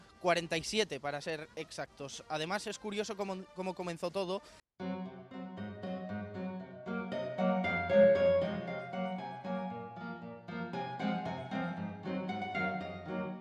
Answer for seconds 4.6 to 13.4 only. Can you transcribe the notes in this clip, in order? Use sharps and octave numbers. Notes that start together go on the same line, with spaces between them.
F#3 C4
C3
F#3 C4
G#2 D#5
F#3 C4 D#5
G#2
F#3 C4
C3
F#3 A#3
C3 D#5
F#3 A#3 F#5
F2 F5
C3 F3 G#3 C#5
F2 C#5
C3 F3 G#3 D#5
C3 F5
F#3 A#3 F#5
C3 G#5
F#3 A#3 G#5
A#2
F3 A#3
A#2
F3 A#3
C3 G#5
F3 G#3 C4 F#5
C3 G#5
F3 G#3 C4
G#2
D#3 F#3 C4
G#2 F#5
F#5
D#3 F#3 C4 F5
F2 D#5
D#3 F#3 A#3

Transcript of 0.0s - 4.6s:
47 para ser exactos. Además es curioso cómo, cómo comenzó todo,